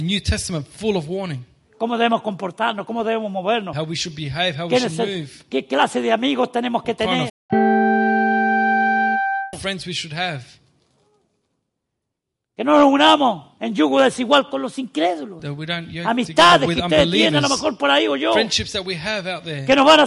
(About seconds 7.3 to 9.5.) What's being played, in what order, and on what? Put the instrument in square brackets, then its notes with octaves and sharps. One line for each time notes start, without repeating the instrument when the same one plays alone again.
[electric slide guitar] A3 G4 [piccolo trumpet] G5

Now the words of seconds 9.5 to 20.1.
of friends we should have. Que no nos unamos en yugo desigual con los incrédulos. That we don't yoke Amistades together with que ustedes tienen a lo unbelievers. mejor por ahí o yo, Friendships that we have out there que nos van a